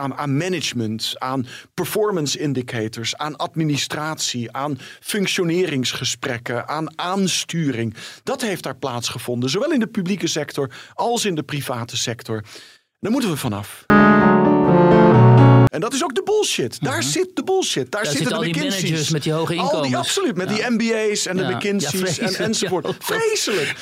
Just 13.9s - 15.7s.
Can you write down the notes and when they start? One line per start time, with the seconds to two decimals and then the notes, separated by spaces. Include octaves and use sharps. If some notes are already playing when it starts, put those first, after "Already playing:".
Already playing: D3 F#3 G#3 D4
13.98 A3
14.21 F#3
14.45 D4
14.67 D3 F3
14.91 A3
15.14 B2 F#3
15.37 C#4